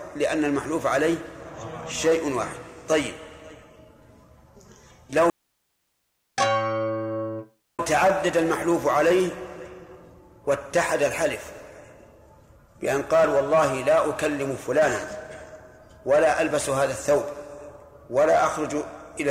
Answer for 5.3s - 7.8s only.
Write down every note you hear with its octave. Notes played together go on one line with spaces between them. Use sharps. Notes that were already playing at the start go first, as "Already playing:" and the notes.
A2 C#5 G5